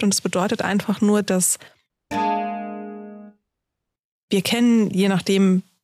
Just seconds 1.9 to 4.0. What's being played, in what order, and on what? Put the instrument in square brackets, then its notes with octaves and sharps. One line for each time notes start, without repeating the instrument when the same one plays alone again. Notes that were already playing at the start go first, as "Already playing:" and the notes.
[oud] G#3 A#3 D4